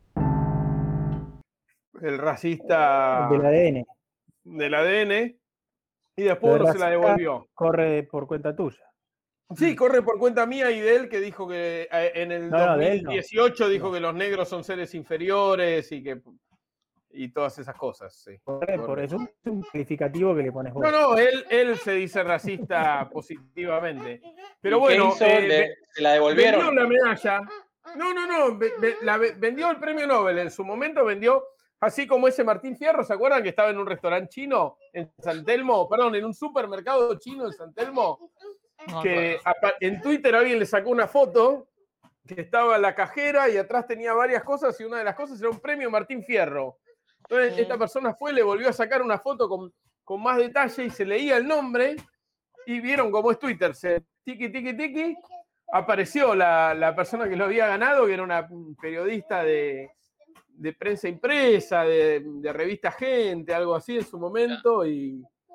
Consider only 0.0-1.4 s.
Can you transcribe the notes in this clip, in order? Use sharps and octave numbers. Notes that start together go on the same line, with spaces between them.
G#1 C#2 C3 A5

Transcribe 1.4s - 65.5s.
el racista del ADN, del ADN, y después no se la devolvió. corre por cuenta tuya. Sí, corre por cuenta mía y de él que dijo que eh, en el No, no, de él no. 2018 dijo que los negros son seres inferiores y que y todas esas cosas. sí. Corre por eso es un calificativo que le pones vos. No, no, él, él se dice racista positivamente. Pero ¿Y qué bueno, eh, Le- ¿Se la vendió devolvieron? la medalla. No, no, no, ve- ve- la ve- vendió el premio Nobel. En su momento vendió, así como ese Martín Fierro, ¿se acuerdan que estaba en un restaurante chino en San Telmo? Perdón, en un supermercado chino en San Telmo. Que en Twitter alguien le sacó una foto que estaba la cajera y atrás tenía varias cosas y una de las cosas era un premio Martín Fierro. Entonces esta persona fue, le volvió a sacar una foto con, con más detalle y se leía el nombre y vieron cómo es Twitter, se tiki tiki tiki, apareció la, la persona que lo había ganado, que era una periodista de, de prensa impresa, de, de revista Gente, algo así en su momento, y